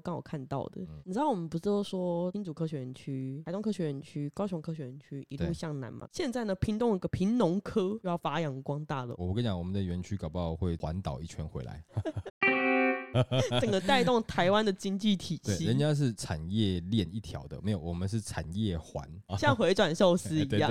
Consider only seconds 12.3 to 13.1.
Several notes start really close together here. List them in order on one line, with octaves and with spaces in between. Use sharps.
G4 C4 F#4